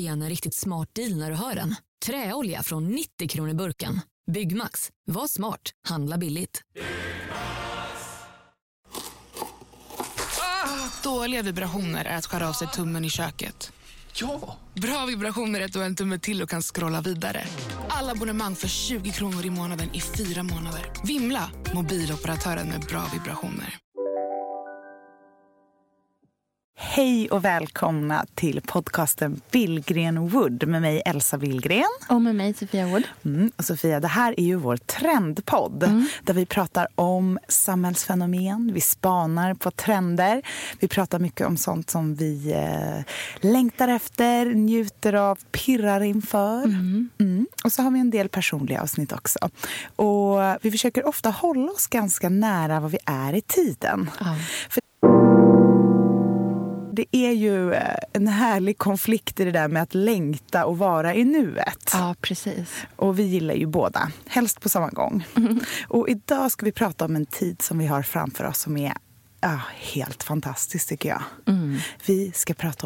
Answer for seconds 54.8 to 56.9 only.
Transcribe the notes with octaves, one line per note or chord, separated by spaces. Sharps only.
B2 E3 G3 A#3 B3 F4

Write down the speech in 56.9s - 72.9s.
det är ju eh, en härlig konflikt i det där med att längta och vara i nuet. Ja, precis. Och vi gillar ju båda, helst på samma gång. Mm. Och idag ska vi prata om en tid som vi har framför oss som är ja, helt fantastisk tycker jag. Mm. Vi ska prata